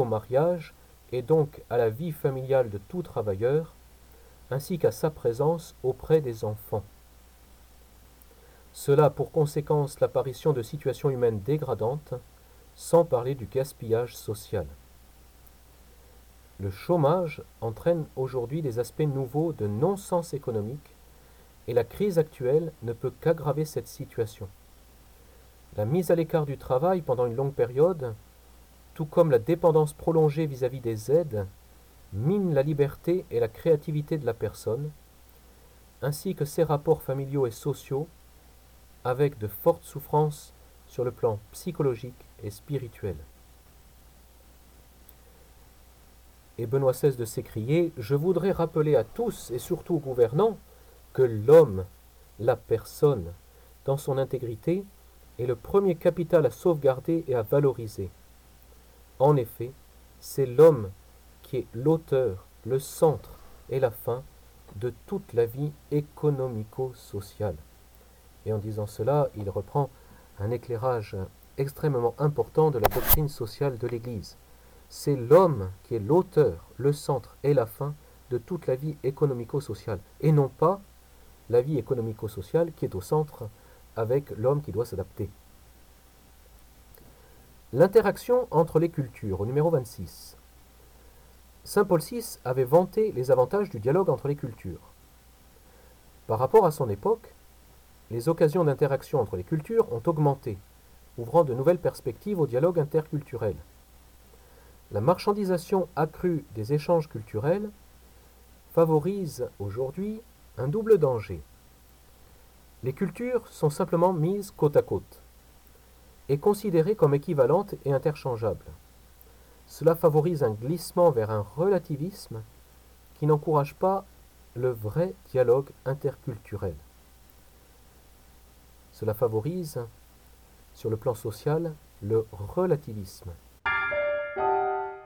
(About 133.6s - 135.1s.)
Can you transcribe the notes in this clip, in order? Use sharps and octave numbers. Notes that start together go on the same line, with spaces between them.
D6 F6 G#6 A6 C7 D7
D5
G4 D#5 F#5 A5 D#6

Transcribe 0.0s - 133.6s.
mariage et donc à la vie familiale de tout travailleur, ainsi qu'à sa présence auprès des enfants. Cela a pour conséquence l'apparition de situations humaines dégradantes, sans parler du gaspillage social. Le chômage entraîne aujourd'hui des aspects nouveaux de non-sens économique et la crise actuelle ne peut qu'aggraver cette situation. La mise à l'écart du travail pendant une longue période, tout comme la dépendance prolongée vis-à-vis des aides, mine la liberté et la créativité de la personne, ainsi que ses rapports familiaux et sociaux, avec de fortes souffrances sur le plan psychologique et spirituel. Et Benoît XVI de s'écrier Je voudrais rappeler à tous et surtout aux gouvernants que l'homme, la personne, dans son intégrité, est le premier capital à sauvegarder et à valoriser. En effet, c'est l'homme qui est l'auteur, le centre et la fin de toute la vie économico-sociale. Et en disant cela, il reprend un éclairage extrêmement important de la doctrine sociale de l'Église. C'est l'homme qui est l'auteur, le centre et la fin de toute la vie économico-sociale, et non pas la vie économico-sociale qui est au centre avec l'homme qui doit s'adapter. L'interaction entre les cultures, au numéro 26. Saint Paul VI avait vanté les avantages du dialogue entre les cultures. Par rapport à son époque, les occasions d'interaction entre les cultures ont augmenté, ouvrant de nouvelles perspectives au dialogue interculturel. La marchandisation accrue des échanges culturels favorise aujourd'hui un double danger. Les cultures sont simplement mises côte à côte. Est considérée comme équivalente et interchangeable. Cela favorise un glissement vers un relativisme qui n'encourage pas le vrai dialogue interculturel. Cela favorise, sur le plan social, le relativisme,